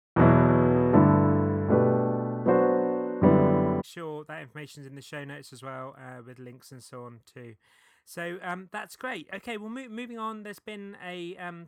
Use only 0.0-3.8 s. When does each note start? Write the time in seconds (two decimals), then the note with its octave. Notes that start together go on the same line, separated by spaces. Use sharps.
0.16 E2 B2 F#3 B3 E4
0.93 G2 D3 A3 E4 A4
1.69 B2 A3 D4 G4 B4
2.46 F#3 B3 D4 F#4 C5
3.22 F#2 D3 G3 B3 E4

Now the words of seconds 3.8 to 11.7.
sure that information is in the show notes as well, uh, with links and so on too. So um, that's great. Okay, well, mo- moving on. There's been a um,